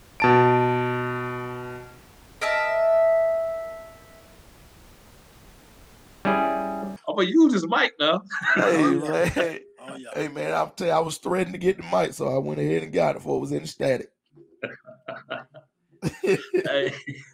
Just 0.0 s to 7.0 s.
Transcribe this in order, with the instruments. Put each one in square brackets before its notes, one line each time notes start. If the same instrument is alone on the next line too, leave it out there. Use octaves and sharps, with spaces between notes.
[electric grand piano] B2 A5 D7
[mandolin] A#4 D#5 E5 A5
[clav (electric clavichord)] G3 C#4 E4 G#4